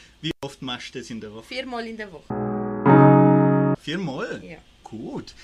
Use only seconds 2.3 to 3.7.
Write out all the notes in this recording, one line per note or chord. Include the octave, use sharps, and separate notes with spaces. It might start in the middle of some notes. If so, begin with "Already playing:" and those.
Already playing: B1 B2 G#3
C#3 F#3 D#4